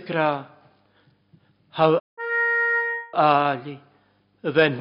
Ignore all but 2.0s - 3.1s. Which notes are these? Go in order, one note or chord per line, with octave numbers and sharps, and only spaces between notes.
A#4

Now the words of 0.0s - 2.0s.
graach. Haw